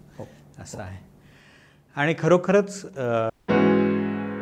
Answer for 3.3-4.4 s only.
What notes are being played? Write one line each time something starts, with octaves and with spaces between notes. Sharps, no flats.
G#2 E3 G#3 C#4 F#4